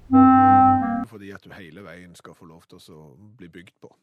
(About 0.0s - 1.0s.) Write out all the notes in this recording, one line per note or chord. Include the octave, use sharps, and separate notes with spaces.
G2 C4
G2
G3
G2
A#3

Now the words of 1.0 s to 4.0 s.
jo fordi at du hele veien skal få lov til å bli bygd på.